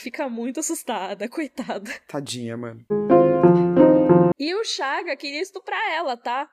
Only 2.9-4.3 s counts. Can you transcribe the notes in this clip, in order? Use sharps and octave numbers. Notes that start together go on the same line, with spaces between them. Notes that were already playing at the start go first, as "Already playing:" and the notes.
Already playing: G#3
C4 F4
F3
C4 D#4
F3